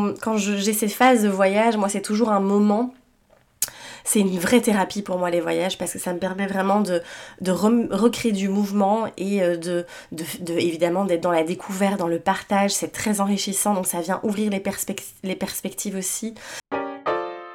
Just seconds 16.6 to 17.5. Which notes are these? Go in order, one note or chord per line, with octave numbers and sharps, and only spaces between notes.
C#4 G4 A#4 D5 G#5
F4 A4 C5 D5 D#5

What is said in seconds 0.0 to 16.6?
quand j'ai ces phases de voyage, moi, c'est toujours un moment c'est une vraie thérapie pour moi les voyages parce que ça me permet vraiment de, de recréer du mouvement et euh, de, de, évidemment d'être dans la découverte, dans le partage, c'est très enrichissant donc ça vient ouvrir les, les perspectives aussi,